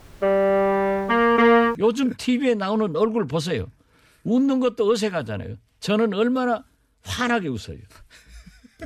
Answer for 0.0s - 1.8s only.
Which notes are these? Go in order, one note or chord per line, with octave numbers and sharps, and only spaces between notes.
G3
A#3
A#3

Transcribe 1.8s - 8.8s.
요즘 TV에 나오는 얼굴 보세요. 웃는 것도 어색하잖아요. 저는 얼마나 환하게 웃어요.